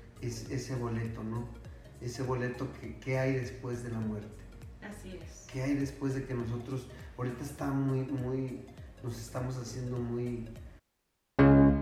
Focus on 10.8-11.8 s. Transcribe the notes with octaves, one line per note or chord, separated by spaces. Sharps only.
C#2 C#3 G#3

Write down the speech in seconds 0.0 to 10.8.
es- ese boleto, ¿no? Ese boleto que, que hay después de la muerte. Así es. ¿Qué hay después de que nosotros, ahorita está muy, muy, nos estamos haciendo muy,